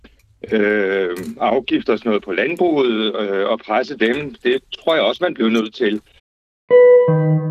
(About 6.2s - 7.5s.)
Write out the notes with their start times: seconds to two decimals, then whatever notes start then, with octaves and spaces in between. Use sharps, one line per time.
6.71 B4
7.08 D#3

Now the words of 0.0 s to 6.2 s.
øh, afgifter og sådan noget på landbruget øh, og presse dem. Det tror jeg også, man bliver nødt til.